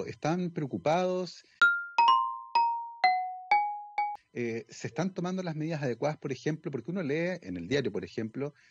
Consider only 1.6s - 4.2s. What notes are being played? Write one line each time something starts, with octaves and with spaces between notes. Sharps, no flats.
F6
A#5
C6
A#5
F#5
G#5
G#5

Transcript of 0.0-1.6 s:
¿Están preocupados?